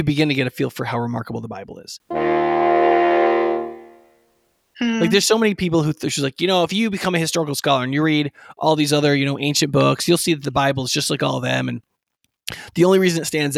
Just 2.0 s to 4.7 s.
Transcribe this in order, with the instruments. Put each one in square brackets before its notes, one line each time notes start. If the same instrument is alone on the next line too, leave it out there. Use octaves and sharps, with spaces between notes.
[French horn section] D#2 F4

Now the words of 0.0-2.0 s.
begin to get a feel for how remarkable the Bible is.